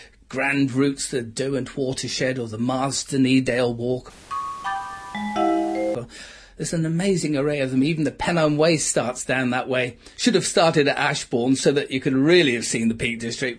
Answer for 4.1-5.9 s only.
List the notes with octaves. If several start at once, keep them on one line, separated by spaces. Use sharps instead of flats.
C#6 D#6
G5 B5 D6 G6 A6
G#3
G#3 E4 G4 D#5 F5 F#5
C5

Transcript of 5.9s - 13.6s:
Or, there's an amazing array of them. Even the Pennine Way starts down that way. Should have started at Ashbourne so that you could really have seen the Peak District,